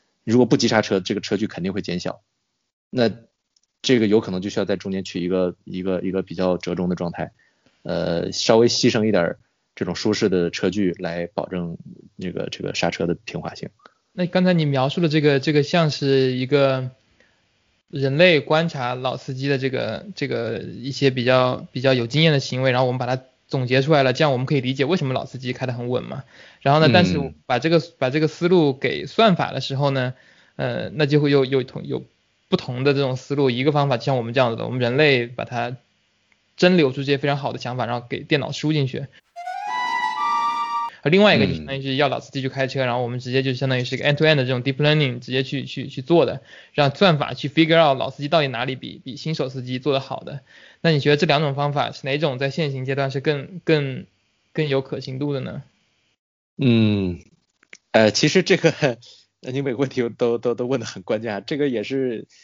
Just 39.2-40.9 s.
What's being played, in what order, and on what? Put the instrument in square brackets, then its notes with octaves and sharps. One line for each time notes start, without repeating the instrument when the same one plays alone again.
[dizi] F5
F#5
G5
G#5
[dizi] A5 [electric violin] B5
[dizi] A#5
A5
[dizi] A#5 [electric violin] D6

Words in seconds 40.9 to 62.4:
而另外一个就相当于是要老司机去开车，然后我们直接就相当于是一个 end to end 的这种 deep learning 直接去去去做的，让算法去 figure out 老司机到底哪里比比新手司机做的好的。那你觉得这两种方法是哪种在现行阶段是更更？更有可行度的呢？嗯，呃，其实这个你每个问题都都都问的很关键啊，这个也是